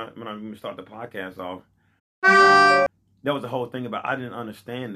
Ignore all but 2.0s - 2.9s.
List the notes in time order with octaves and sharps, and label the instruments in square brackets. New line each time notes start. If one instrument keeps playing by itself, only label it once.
[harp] G3 F5 [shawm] G4
[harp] D2 D4
C#5